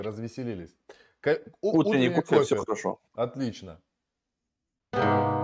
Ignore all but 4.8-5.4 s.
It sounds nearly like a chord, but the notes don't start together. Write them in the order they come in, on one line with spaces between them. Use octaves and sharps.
B3 C3 A#3 G#2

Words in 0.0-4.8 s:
развеселились. Утренний кофе, кофе, все хорошо. Отлично.